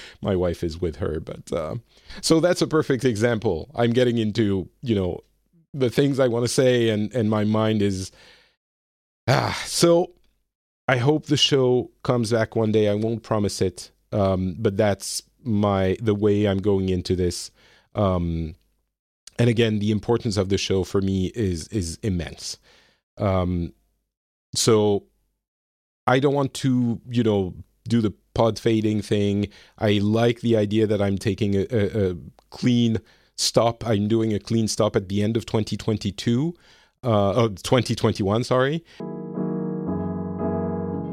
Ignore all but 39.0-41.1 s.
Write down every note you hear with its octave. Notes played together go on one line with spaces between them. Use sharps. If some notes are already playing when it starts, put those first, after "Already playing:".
Already playing: D#3 F#3 A#3 E4 G#4
D#3 F#3 A#3 E4 G#4
F#2 E3 A#3 E4 G#4
F#2 E3 A#3 E4 G#4
C#3 E3 G#3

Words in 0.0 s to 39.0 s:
my wife is with her but uh, so that's a perfect example i'm getting into you know the things I want to say, and and my mind is ah. So I hope the show comes back one day. I won't promise it, um, but that's my the way I'm going into this. Um, and again, the importance of the show for me is is immense. Um, so I don't want to, you know, do the pod fading thing. I like the idea that I'm taking a, a, a clean stop. I'm doing a clean stop at the end of 2022, uh, oh, 2021, sorry.